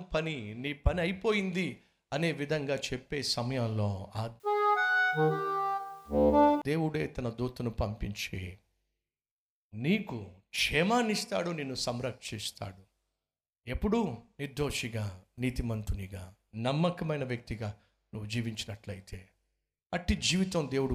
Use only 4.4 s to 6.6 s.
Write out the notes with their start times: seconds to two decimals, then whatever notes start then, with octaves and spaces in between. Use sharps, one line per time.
4.46 G#4
4.76 F#5
5.15 D#3
5.30 G4
6.08 D2
6.32 D4